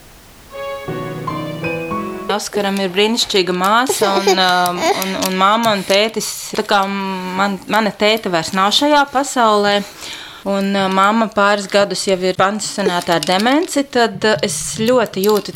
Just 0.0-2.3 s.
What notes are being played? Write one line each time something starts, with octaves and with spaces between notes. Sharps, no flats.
G#4 C#5
B2 D#3 F3 B3 D4 F#4 C#5
D#4 D5 C6
E3 C5 D#7
F#3 G#3 E4 F#4 C#6